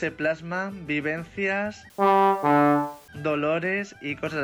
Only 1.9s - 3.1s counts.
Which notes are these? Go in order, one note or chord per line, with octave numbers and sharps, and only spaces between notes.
G3
D3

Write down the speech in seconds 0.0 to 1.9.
se plasman vivencias,